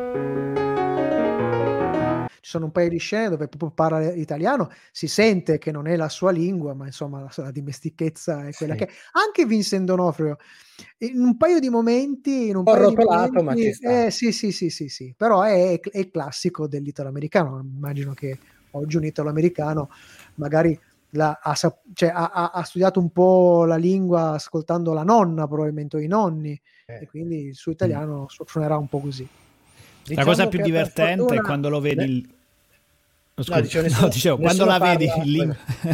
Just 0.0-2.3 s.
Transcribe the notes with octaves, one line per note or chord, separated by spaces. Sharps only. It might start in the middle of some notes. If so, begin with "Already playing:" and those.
Already playing: B3 B4
C#3
C#3
C#3 G#4
C#3 F#4
C#4 D#4
D#4
A#3
G#4
A#2 B4
A#4
C#4
G#4
E2 F#4
D#4
B2
E4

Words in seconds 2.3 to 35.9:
Ci sono un paio di scene dove proprio parla italiano, si sente che non è la sua lingua, ma insomma la, la dimestichezza è quella Sì. che. Anche Vincent D'Onofrio, in un paio di momenti, in un po' paio di rotolato, ma momenti- ci sta. eh, sì, sì, sì, sì, sì, però è, è il classico dell'italo-americano. Immagino che oggi un italo-americano magari la- ha, cioè, ha- ha- studiato un po' la lingua ascoltando la nonna, probabilmente, o i nonni, Eh. e quindi il suo italiano su- suonerà un po' così. la Diciamo cosa più che per divertente fortuna- è quando lo vedi... Il- Oh, scusa, dicevo, no, dicevo, quando la vedi in, ling-